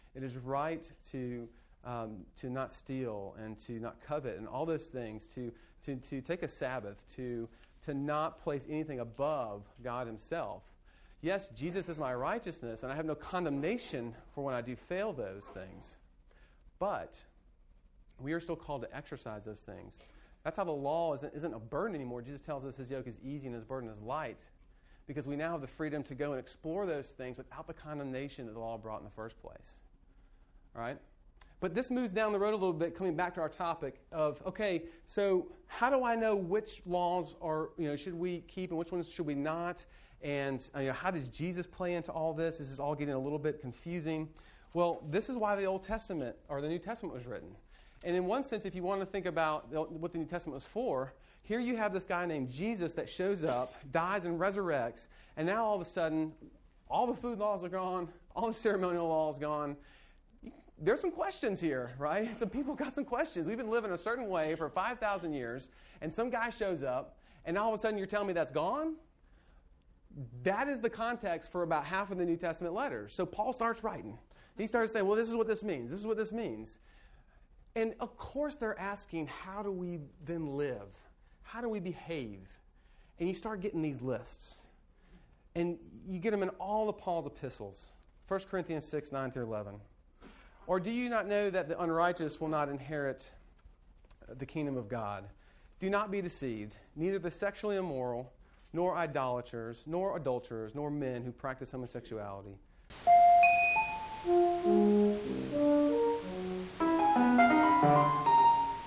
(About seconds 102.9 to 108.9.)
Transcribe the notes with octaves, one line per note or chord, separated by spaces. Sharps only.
F5
D#7
A5
F4
G#3
C2
D4
A#4
F#3
E4
G#5
B3
F5
D#4
B5
D3
C6
A#5
A#5